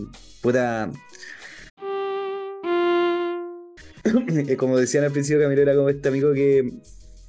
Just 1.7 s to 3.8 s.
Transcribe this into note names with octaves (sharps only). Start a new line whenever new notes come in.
G4
F4